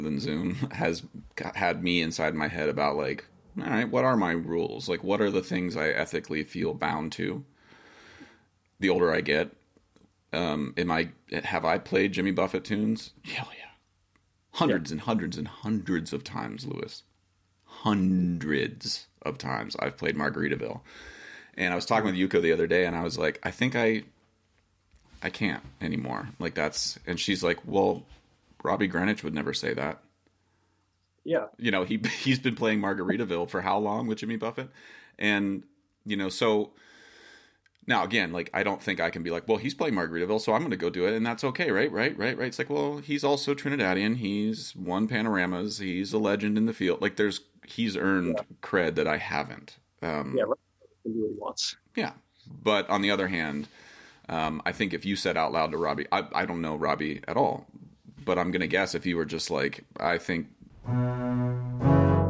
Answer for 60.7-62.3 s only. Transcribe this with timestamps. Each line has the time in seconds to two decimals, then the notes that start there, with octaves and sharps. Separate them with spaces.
60.87 B2
61.80 F#1 C#3 E3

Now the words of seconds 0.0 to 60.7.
than Zoom has had me inside my head about like, all right, what are my rules? Like, what are the things I ethically feel bound to? The older I get, um, am I have I played Jimmy Buffett tunes? Hell yeah, hundreds and hundreds and hundreds of times, Lewis. Hundreds of times I've played Margaritaville. And I was talking with Yuko the other day, and I was like, I think I, I can't anymore. Like that's, and she's like, well, Robbie Greenidge would never say that. yeah. You know, he he's been playing Margaritaville for how long with Jimmy Buffett, and you know, so now again, like I don't think I can be like, well, he's playing Margaritaville, so I'm going to go do it, and that's okay, right? Right? Right? Right? It's like, well, he's also Trinidadian. He's won panoramas. He's a legend in the field. Like, there's he's earned cred that I haven't. Um, Yeah. Right. Can do what he wants. yeah. But on the other hand, um, I think if you said out loud to Robbie, I, I don't know Robbie at all, but I'm going to guess if you were just like, I think